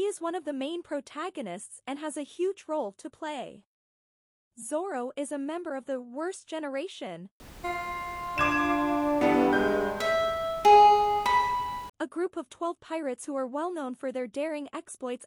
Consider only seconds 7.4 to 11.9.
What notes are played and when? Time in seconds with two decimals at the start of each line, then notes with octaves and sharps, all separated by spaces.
7.64 F4
8.38 D4 D6 G#6 E7
9.21 G2 E3 B3 D4 A4
9.53 G#3 G6
10.00 E5
10.65 G#4
11.26 B5